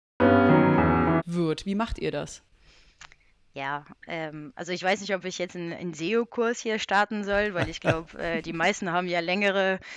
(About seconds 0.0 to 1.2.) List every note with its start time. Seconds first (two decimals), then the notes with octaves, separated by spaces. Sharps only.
0.20 G2 B3 C#4
0.49 D#3 F#3
0.78 E2
1.07 E3